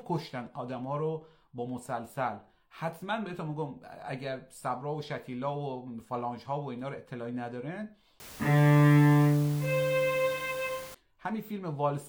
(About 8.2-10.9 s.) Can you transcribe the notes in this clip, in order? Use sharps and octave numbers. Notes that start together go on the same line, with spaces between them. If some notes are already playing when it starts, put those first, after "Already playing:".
D3
C5